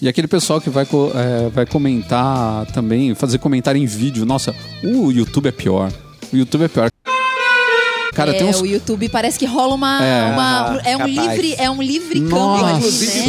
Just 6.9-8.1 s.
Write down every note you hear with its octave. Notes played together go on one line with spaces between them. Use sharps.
C5
B4
A#4